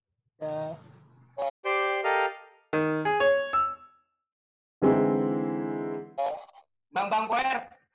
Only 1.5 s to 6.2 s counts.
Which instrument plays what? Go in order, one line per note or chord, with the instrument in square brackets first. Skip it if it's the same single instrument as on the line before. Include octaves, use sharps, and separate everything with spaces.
[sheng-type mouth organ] G4 C5 D5 G5
G4 A4 A#4 D#5 F5
[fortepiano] D#3
G#4
C#5
E6
[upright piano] D3 E3 G#3 C4 D#4 E4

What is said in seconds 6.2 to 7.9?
Bang Bang Poer,